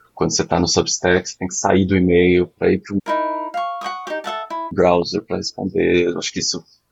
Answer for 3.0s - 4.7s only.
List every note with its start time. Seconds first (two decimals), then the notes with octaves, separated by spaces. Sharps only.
3.06 D#4 E4 A#4
3.54 F5 C#6
3.81 F#5 G5 C#6 D#6
4.07 D#4 G4
4.24 A4 E5 F#5 A5
4.50 E4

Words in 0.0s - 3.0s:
Quando você está no Substack, você tem que sair do e-mail para ir para um